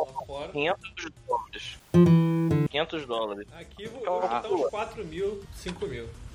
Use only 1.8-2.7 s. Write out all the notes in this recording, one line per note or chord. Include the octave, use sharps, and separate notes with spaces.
F3
E3
D3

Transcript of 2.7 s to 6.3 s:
500 dólares. Aqui vou eu vou botar uns 4 mil, 5 mil.